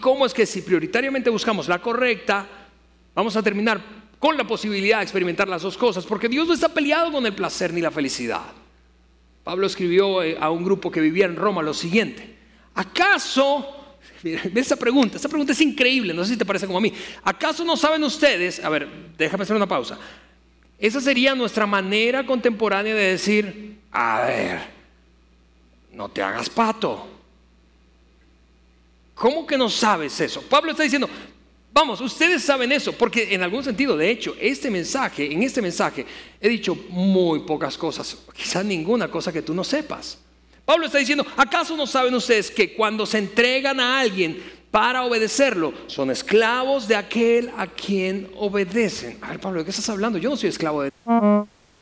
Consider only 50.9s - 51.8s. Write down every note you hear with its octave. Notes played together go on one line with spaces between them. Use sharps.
A#3
G#3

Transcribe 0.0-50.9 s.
cómo es que si prioritariamente buscamos la correcta, vamos a terminar con la posibilidad de experimentar las dos cosas, porque Dios no está peleado con el placer ni la felicidad. Pablo escribió eh, a un grupo que vivía en Roma lo siguiente, ¿acaso, esa pregunta, esta pregunta es increíble, no sé si te parece como a mí, ¿acaso no saben ustedes, a ver, déjame hacer una pausa, esa sería nuestra manera contemporánea de decir, a ver, no te hagas pato. ¿Cómo que no sabes eso? Pablo está diciendo, Vamos, ustedes saben eso, porque en algún sentido, de hecho, este mensaje, en este mensaje, he dicho muy pocas cosas, quizás ninguna cosa que tú no sepas. Pablo está diciendo, ¿acaso no saben ustedes que cuando se entregan a alguien para obedecerlo, son esclavos de aquel a quien obedecen? A ver, Pablo, ¿de qué estás hablando? Yo no soy esclavo de